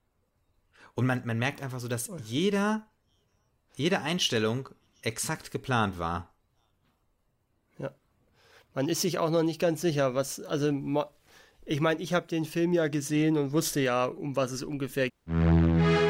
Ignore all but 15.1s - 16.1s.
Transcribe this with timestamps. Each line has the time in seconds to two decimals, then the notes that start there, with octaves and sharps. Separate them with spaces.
15.26 E2
15.72 E3 G#4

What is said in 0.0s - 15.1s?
Und man, man merkt einfach so, dass jeder, jede Einstellung exakt geplant war. Ja. Man ist sich auch noch nicht ganz sicher, was, also ich meine, ich habe den Film ja gesehen und wusste ja, um was es ungefähr